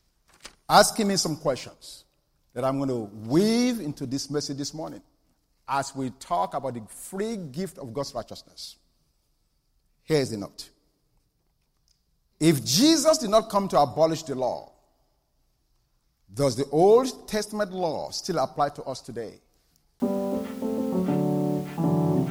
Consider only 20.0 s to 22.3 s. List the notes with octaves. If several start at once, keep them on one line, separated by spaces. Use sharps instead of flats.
G3 B3
A3 C4
A3 C4
A3 C4
F#3 A3
D3 F#3
E3
D3 F#3
F#3
C3 E3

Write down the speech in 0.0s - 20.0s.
asking me some questions that I'm going to weave into this message this morning as we talk about the free gift of God's righteousness. Here's the note. If Jesus did not come to abolish the law, does the Old Testament law still apply to us today?